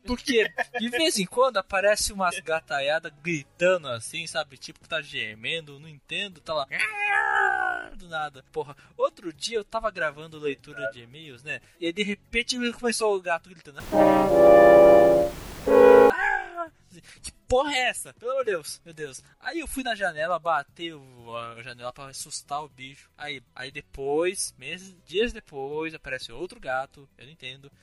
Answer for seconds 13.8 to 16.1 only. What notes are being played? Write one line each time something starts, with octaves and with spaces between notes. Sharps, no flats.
C#3 G3 D#4
C#3 E3 G3 F4 D5
A3 C#4 G#4 A#4 B4